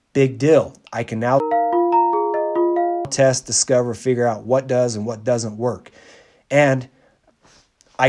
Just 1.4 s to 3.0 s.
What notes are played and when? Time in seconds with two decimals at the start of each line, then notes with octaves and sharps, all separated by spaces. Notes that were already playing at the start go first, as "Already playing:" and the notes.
Already playing: D#4 A#4 A#5
1.51 F5
1.73 F4
1.92 A#5
2.13 G#4
2.34 D#5
2.55 F4
2.76 F5